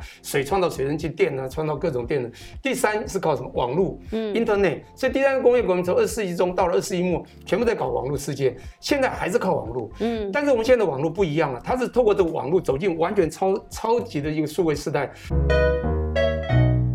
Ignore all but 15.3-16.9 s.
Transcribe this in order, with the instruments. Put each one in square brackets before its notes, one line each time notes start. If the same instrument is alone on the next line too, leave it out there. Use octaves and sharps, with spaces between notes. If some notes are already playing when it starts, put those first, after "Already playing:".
Already playing: [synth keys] C#2 C#3 E3
B4 D#5
D#2 D#3
C#5 E5
E5
B1 B2 D#5 F#5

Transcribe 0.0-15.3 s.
水创造水蒸气，电呢创造各种电能。第三是靠什么？网络，嗯，Internet。所以第三工业革命从二十世纪中到了二十世纪末，全部在搞网络世界，现在还是靠网络，嗯。但是我们现在的网络不一样了，它是透过这个网络走进完全超超级的一个数位时代，